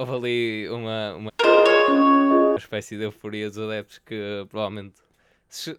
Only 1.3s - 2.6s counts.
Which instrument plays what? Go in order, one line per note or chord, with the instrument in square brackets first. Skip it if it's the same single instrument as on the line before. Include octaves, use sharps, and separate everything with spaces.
[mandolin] A#4
[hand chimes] F4 G#4 D#5 [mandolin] C5
[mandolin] C#5
[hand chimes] C#4
F4 G#4 D#5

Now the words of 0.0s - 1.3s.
houve ali uma, uma